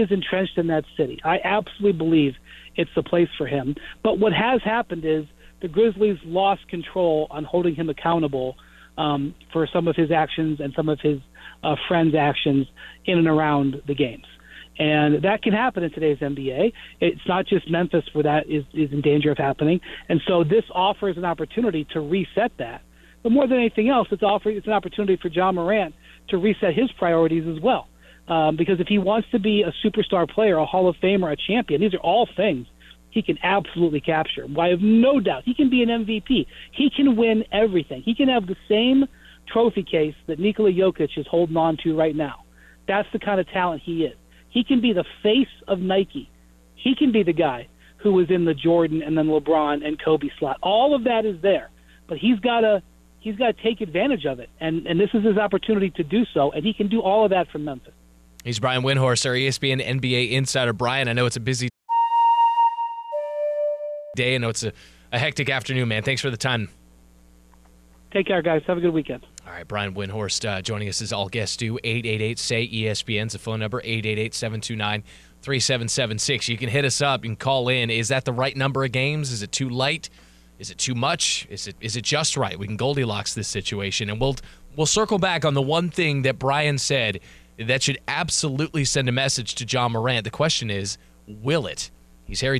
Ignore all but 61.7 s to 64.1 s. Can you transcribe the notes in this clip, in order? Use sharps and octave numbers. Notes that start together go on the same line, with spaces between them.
A#5
D5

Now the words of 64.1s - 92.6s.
day. I know it's a, a hectic afternoon, man. Thanks for the time. Take care, guys. Have a good weekend. All right, Brian Windhorst uh, joining us as all guests do. 888 say ESPN's the phone number 888 729 3776. You can hit us up. You can call in. Is that the right number of games? Is it too light? Is it too much? Is it is it just right? We can Goldilocks this situation, and we'll we'll circle back on the one thing that Brian said that should absolutely send a message to Ja Morant. The question is, will it? He's Harry